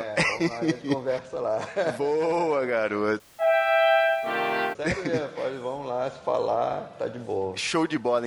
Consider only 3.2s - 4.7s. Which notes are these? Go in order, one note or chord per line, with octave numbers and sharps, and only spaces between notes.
E5 G5
C3 D#3 A3 D4 F4 G4